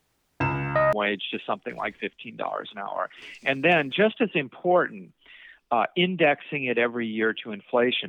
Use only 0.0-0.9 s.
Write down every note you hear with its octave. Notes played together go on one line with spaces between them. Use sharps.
C#2 E7
D#5